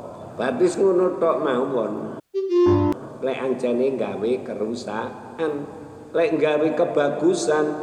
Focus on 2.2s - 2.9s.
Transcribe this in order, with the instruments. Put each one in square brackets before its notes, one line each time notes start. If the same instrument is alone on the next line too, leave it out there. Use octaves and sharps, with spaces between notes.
[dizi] G4
F4
[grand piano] G2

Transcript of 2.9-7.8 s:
Lek anjane gawe kerusakan, lek gawe kebagusan